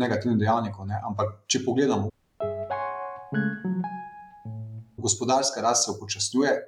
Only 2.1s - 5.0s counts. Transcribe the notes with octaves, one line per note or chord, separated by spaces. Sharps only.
G2 G#4 E5
C#5 F#5 G#5 C6 C#6
C#3 G#3 A3 F#6 G#6
F3 F#3
G#5
A2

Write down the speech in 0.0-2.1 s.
negativnih dejavnikov, ne? ampak če pogledamo,